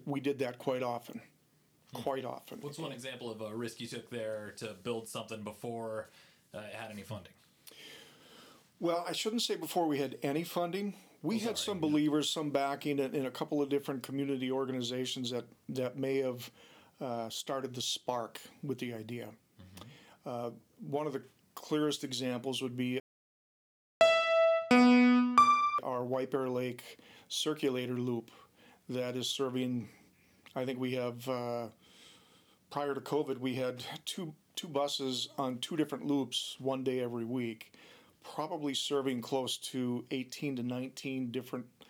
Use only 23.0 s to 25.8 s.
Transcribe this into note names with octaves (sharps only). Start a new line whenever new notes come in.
E5
B3
D6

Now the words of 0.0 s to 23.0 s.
we did that quite often. Quite often. What's one example of a risk you took there to build something before uh, it had any funding? Well, I shouldn't say before we had any funding. We had some believers, some backing in, in a couple of different community organizations that, that may have uh, started the spark with the idea. Uh, one of the clearest examples would be